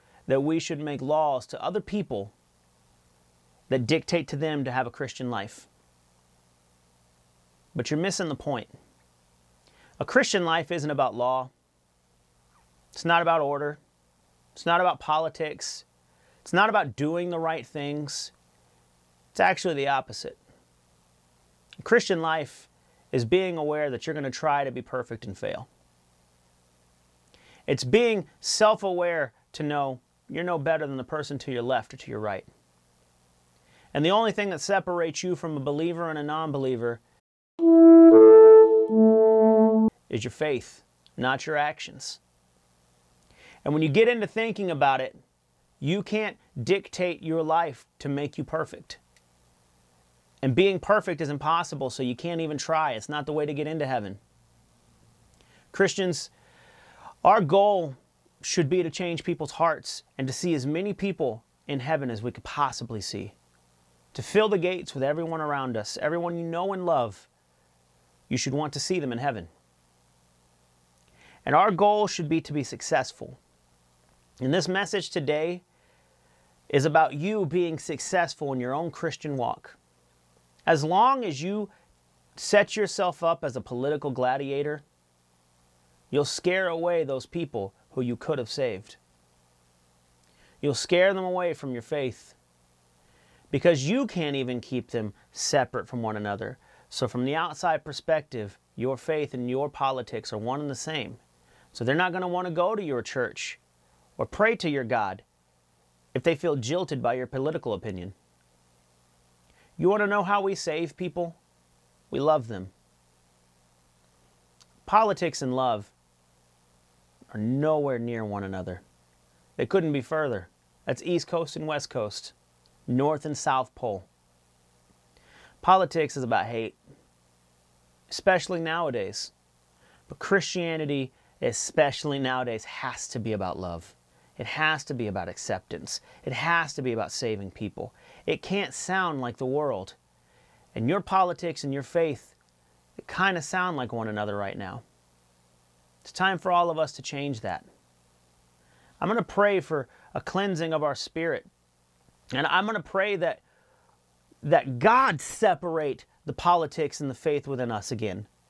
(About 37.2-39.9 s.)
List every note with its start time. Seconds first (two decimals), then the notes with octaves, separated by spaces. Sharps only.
37.62 E4
38.12 A4
38.92 A3